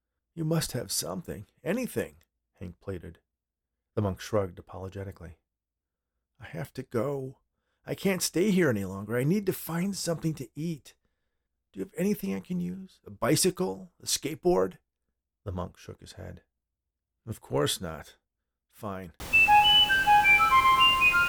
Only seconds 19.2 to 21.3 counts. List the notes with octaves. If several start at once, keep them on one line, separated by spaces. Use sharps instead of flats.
E7
G#5
F#7
G6
G#5
D7
E6
C6
C6
F7
D#7
F6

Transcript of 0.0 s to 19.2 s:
You must have something, anything, Hank pleaded. The monk shrugged apologetically. I have to go. I can't stay here any longer. I need to find something to eat. Do you have anything I can use? A bicycle? A skateboard? The monk shook his head. Of course not. Fine,